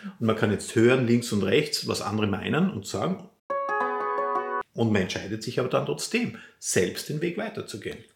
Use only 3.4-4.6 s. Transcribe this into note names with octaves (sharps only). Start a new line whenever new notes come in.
C#5
G#4
B3
C#6
C#5
F#4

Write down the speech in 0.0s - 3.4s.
Und man kann jetzt hören, links und rechts, was andere meinen und sagen.